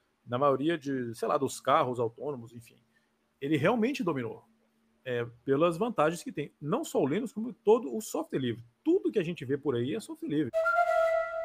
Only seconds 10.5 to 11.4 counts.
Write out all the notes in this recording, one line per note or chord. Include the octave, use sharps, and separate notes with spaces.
E5
F6
F5
E5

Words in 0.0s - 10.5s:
na maioria de, sei lá, dos carros autônomos, enfim. Ele realmente dominou. é, pelas vantagens que tem. Não só o Linux, como todo o software livre. Tudo que a gente vê por aí é software livre.